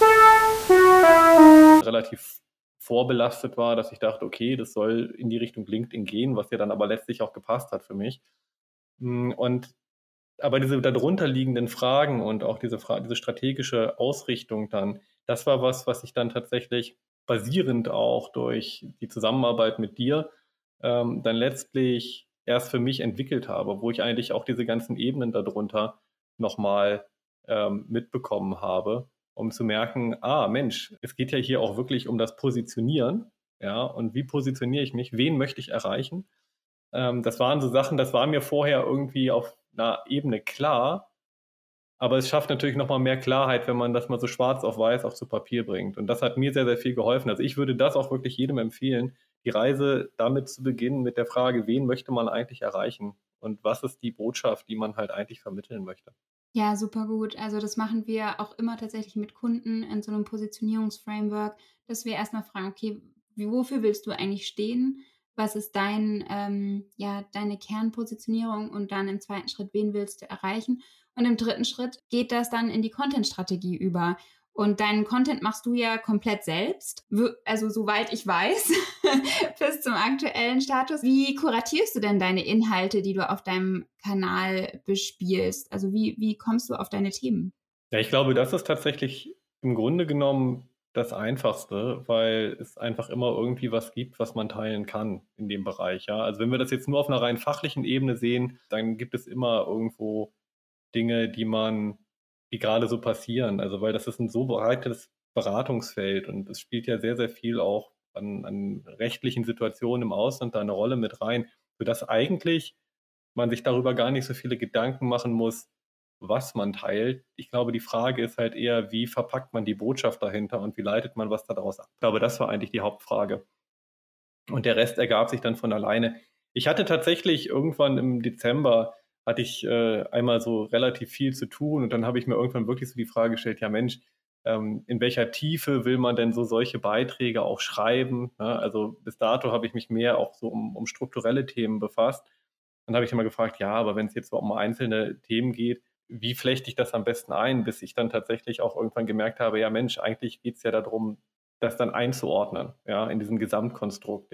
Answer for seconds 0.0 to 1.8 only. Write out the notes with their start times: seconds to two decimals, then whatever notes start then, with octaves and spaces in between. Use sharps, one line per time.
0.01 A4
0.69 F#4
1.03 E4
1.38 D#4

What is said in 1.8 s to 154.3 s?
relativ vorbelastet war, dass ich dachte, okay, das soll in die Richtung LinkedIn gehen, was ja dann aber letztlich auch gepasst hat für mich. Mm, und aber diese darunter liegenden Fragen und auch diese, Fra diese strategische Ausrichtung dann, das war was, was ich dann tatsächlich basierend auch durch die Zusammenarbeit mit dir ähm, dann letztlich erst für mich entwickelt habe, wo ich eigentlich auch diese ganzen Ebenen darunter nochmal ähm, mitbekommen habe um zu merken, ah Mensch, es geht ja hier auch wirklich um das Positionieren. Ja, und wie positioniere ich mich? Wen möchte ich erreichen? Ähm, das waren so Sachen, das war mir vorher irgendwie auf einer Ebene klar. Aber es schafft natürlich nochmal mehr Klarheit, wenn man das mal so schwarz auf weiß auch zu Papier bringt. Und das hat mir sehr, sehr viel geholfen. Also ich würde das auch wirklich jedem empfehlen, die Reise damit zu beginnen mit der Frage, wen möchte man eigentlich erreichen? Und was ist die Botschaft, die man halt eigentlich vermitteln möchte? Ja, super gut. Also das machen wir auch immer tatsächlich mit Kunden in so einem Positionierungsframework, dass wir erstmal fragen, okay, wofür willst du eigentlich stehen? Was ist dein, ähm, ja, deine Kernpositionierung? Und dann im zweiten Schritt, wen willst du erreichen? Und im dritten Schritt geht das dann in die Content-Strategie über. Und deinen Content machst du ja komplett selbst. Also soweit ich weiß, bis zum aktuellen Status. Wie kuratierst du denn deine Inhalte, die du auf deinem Kanal bespielst? Also wie, wie kommst du auf deine Themen? Ja, ich glaube, das ist tatsächlich im Grunde genommen das Einfachste, weil es einfach immer irgendwie was gibt, was man teilen kann in dem Bereich. Ja, also wenn wir das jetzt nur auf einer rein fachlichen Ebene sehen, dann gibt es immer irgendwo Dinge, die man die gerade so passieren. Also weil das ist ein so breites Beratungsfeld und es spielt ja sehr, sehr viel auch an, an rechtlichen Situationen im Ausland da eine Rolle mit rein, sodass eigentlich man sich darüber gar nicht so viele Gedanken machen muss, was man teilt. Ich glaube, die Frage ist halt eher, wie verpackt man die Botschaft dahinter und wie leitet man was daraus ab. Ich glaube, das war eigentlich die Hauptfrage. Und der Rest ergab sich dann von alleine. Ich hatte tatsächlich irgendwann im Dezember hatte ich äh, einmal so relativ viel zu tun und dann habe ich mir irgendwann wirklich so die Frage gestellt, ja Mensch, ähm, in welcher Tiefe will man denn so solche Beiträge auch schreiben? Ne? Also bis dato habe ich mich mehr auch so um, um strukturelle Themen befasst. Dann habe ich immer gefragt, ja, aber wenn es jetzt so um einzelne Themen geht, wie flechte ich das am besten ein, bis ich dann tatsächlich auch irgendwann gemerkt habe, ja Mensch, eigentlich geht es ja darum, das dann einzuordnen, ja, in diesem Gesamtkonstrukt.